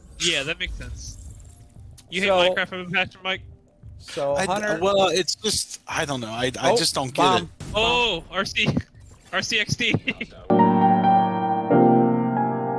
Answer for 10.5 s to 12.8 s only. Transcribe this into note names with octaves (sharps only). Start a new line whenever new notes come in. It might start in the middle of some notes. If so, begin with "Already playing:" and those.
Already playing: A2 F#3 A#3 D4 G5
A#5
G5
G5
C3 F3 A#3 D4
G#5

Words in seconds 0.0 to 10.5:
Yeah, that makes sense. You So- hate Minecraft from Pastor Mike? So I, Hunter, well, it's just I don't know. I, I Oh, just don't get it. Oh, RC, RCXD.